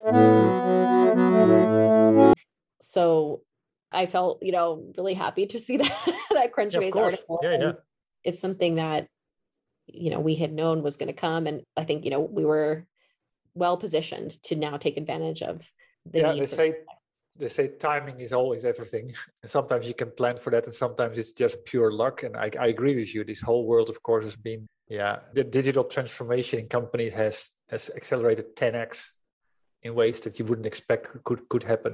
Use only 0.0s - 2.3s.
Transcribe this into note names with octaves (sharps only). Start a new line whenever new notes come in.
A3
A2 B3
F#3
F#3
F#3
A3
F#3 B3
A3
A2
A3
A2
A2
F#3 C#4